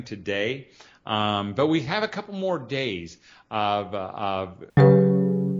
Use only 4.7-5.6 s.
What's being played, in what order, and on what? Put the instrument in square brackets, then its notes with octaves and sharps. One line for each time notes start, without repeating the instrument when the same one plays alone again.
[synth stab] C#3 [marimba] F#3 G4 B4